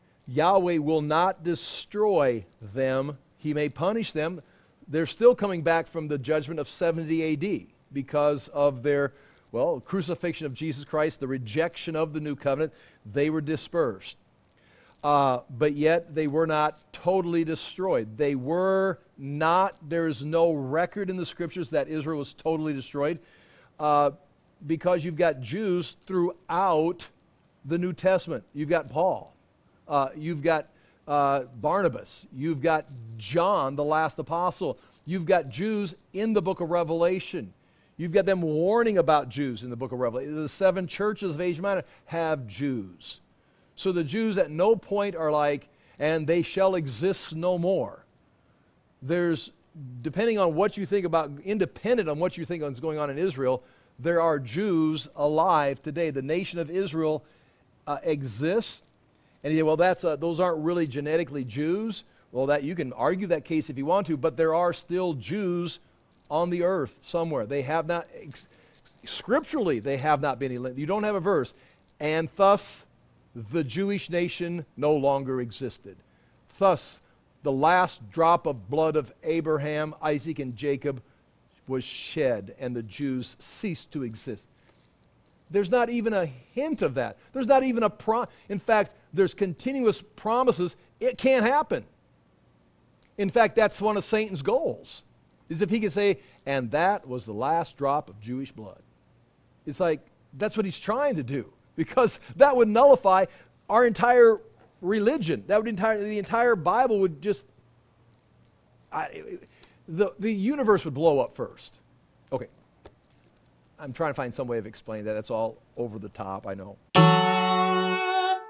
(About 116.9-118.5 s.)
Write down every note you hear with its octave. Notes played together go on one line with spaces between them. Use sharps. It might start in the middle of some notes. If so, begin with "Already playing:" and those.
E3 F#3 F#4 A4 C#5